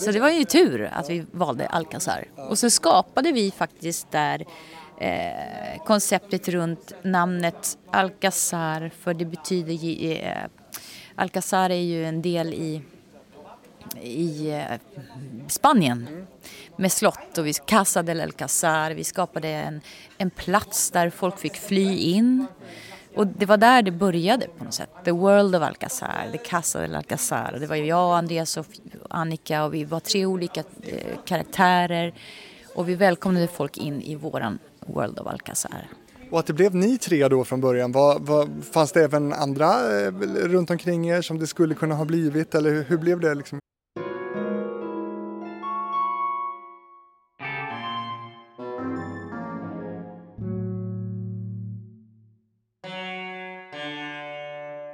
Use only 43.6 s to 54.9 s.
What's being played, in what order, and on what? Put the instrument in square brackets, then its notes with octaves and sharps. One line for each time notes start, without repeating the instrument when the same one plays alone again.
[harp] B3 D4 F4 F#4 B4 C#5
G#3 C#4 A#4
E4
F5 A5
C#6
B5 C#6
[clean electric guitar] C#3 G4 A4
[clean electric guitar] A#2 [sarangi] C6
[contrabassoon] B2 [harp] C#6 A6
[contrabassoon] E2 [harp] G2 [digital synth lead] C4
[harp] F3 G#3 [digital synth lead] A6
[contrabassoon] A1 [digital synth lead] A#3
[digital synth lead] G#2
[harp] A#4 G#6
[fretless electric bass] A2 F#3
[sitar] F#3
D3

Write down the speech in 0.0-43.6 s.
Så det var ju tur att vi valde Alcazar. Och så skapade vi faktiskt där eh, konceptet runt namnet Alcazar för det betyder ju, eh, Alcazar är ju en del i, i eh, Spanien med slott och vi Casa del Alcazar. Vi skapade en, en plats där folk fick fly in. Och det var där det började på något sätt. The World of Alcazar, The Casa del Alcazar. Och det var jag, Andreas och Annika och vi var tre olika eh, karaktärer. Och vi välkomnade folk in i våran World of Alcazar. Och att det blev ni tre då från början, vad, vad, fanns det även andra eh, runt omkring er som det skulle kunna ha blivit eller hur, hur blev det liksom